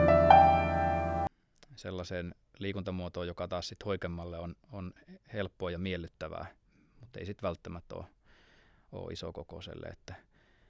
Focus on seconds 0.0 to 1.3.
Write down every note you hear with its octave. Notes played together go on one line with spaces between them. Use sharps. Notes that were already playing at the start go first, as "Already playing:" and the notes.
Already playing: E2 D3 F3 D5
E5
G5